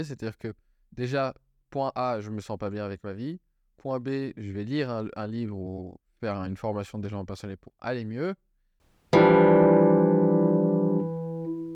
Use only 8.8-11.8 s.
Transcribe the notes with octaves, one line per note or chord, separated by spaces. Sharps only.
E3 F3 G3 D4